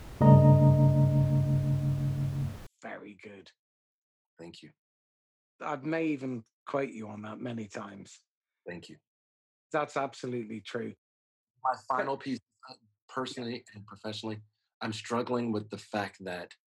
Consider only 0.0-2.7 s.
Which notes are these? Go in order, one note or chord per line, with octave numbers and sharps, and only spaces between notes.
G2 C#3 A3 D4 D#5 A#5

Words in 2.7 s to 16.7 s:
very good. Thank you. I may even quote you on that many times. Thank you. That's absolutely true my final piece, uh, personally and professionally, I'm struggling with the fact that